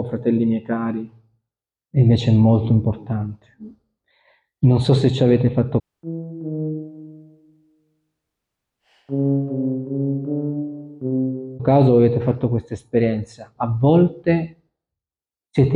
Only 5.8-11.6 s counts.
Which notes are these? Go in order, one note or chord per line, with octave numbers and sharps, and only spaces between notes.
E3
D#3
C#3
C3
C#3
D3
C3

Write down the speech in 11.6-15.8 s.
caso o avete fatto questa esperienza. A volte siete